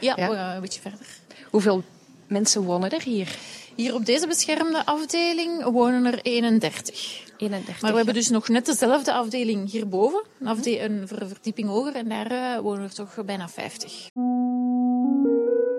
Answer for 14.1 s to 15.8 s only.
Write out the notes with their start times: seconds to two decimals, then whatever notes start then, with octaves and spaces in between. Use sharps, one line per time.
14.16 B3
15.04 C#4
15.25 A#4
15.47 B4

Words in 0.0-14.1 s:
Ja, een beetje verder. Hoeveel mensen wonen er hier? Hier op deze beschermde afdeling wonen er 31. 31 maar we hebben dus nog net dezelfde afdeling hierboven, een, een verdieping hoger, en daar uh, wonen er toch bijna 50.